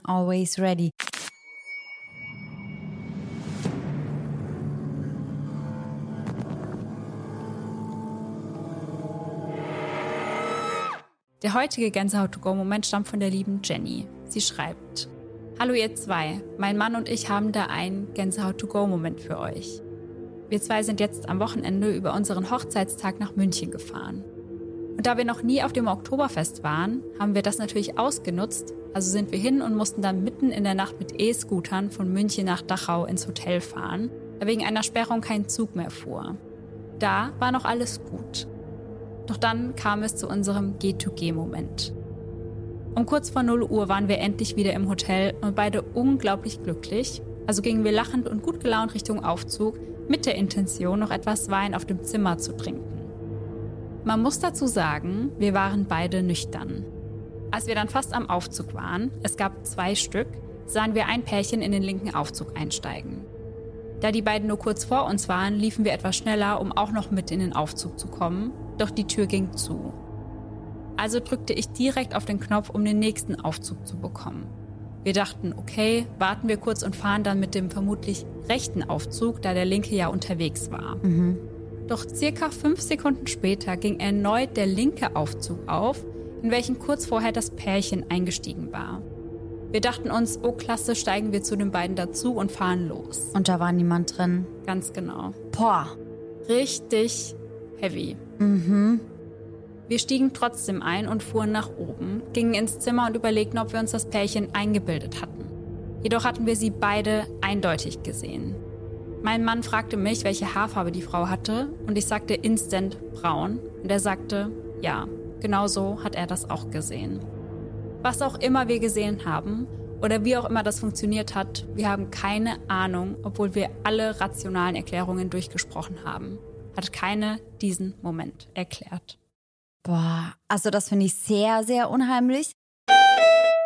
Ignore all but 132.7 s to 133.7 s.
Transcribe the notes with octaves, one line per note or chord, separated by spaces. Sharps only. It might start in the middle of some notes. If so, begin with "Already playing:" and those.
G5
E5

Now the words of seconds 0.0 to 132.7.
Always ready. Der heutige Gänsehaut-to-go-Moment stammt von der lieben Jenny. Sie schreibt, Hallo ihr zwei, mein Mann und ich haben da einen Gänsehaut-to-go-Moment für euch. Wir zwei sind jetzt am Wochenende über unseren Hochzeitstag nach München gefahren. Und da wir noch nie auf dem Oktoberfest waren, haben wir das natürlich ausgenutzt, also sind wir hin und mussten dann mitten in der Nacht mit E-Scootern von München nach Dachau ins Hotel fahren, da wegen einer Sperrung kein Zug mehr fuhr. Da war noch alles gut. Doch dann kam es zu unserem G2G-Moment. Um kurz vor 0 Uhr waren wir endlich wieder im Hotel und beide unglaublich glücklich. Also gingen wir lachend und gut gelaunt Richtung Aufzug mit der Intention, noch etwas Wein auf dem Zimmer zu trinken. Man muss dazu sagen, wir waren beide nüchtern. Als wir dann fast am Aufzug waren, es gab zwei Stück, sahen wir ein Pärchen in den linken Aufzug einsteigen. Da die beiden nur kurz vor uns waren, liefen wir etwas schneller, um auch noch mit in den Aufzug zu kommen, doch die Tür ging zu. Also drückte ich direkt auf den Knopf, um den nächsten Aufzug zu bekommen. Wir dachten, okay, warten wir kurz und fahren dann mit dem vermutlich rechten Aufzug, da der linke ja unterwegs war. Doch circa fünf Sekunden später ging erneut der linke Aufzug auf, in welchen kurz vorher das Pärchen eingestiegen war. Wir dachten uns, oh klasse, steigen wir zu den beiden dazu und fahren los. Und da war niemand drin. Ganz genau. Boah. Richtig heavy. Wir stiegen trotzdem ein und fuhren nach oben, gingen ins Zimmer und überlegten, ob wir uns das Pärchen eingebildet hatten. Jedoch hatten wir sie beide eindeutig gesehen. Mein Mann fragte mich, welche Haarfarbe die Frau hatte, und ich sagte instant braun. Und er sagte, ja, genau so hat er das auch gesehen. Was auch immer wir gesehen haben oder wie auch immer das funktioniert hat, wir haben keine Ahnung, obwohl wir alle rationalen Erklärungen durchgesprochen haben. Hat keine diesen Moment erklärt. Boah, also das finde ich sehr, sehr unheimlich.